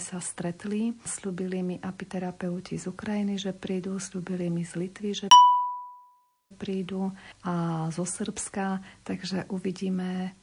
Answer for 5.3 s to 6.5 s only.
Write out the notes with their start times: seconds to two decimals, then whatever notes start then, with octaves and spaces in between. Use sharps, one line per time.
5.31 B5